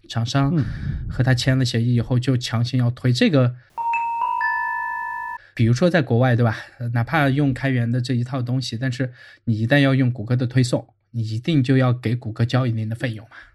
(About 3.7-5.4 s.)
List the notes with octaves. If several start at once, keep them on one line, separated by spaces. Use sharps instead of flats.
A#5
E7
B5
A6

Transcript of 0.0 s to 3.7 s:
厂商和他签了协议以后，就强行要推这个。